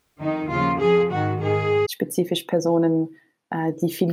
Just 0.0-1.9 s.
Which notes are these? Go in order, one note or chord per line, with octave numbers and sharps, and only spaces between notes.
F2 D#3 D#4
D#2 C#3 F3 F4
F2 F3 G#4
G#2 D#3 F#4
G#2 D#3 G#4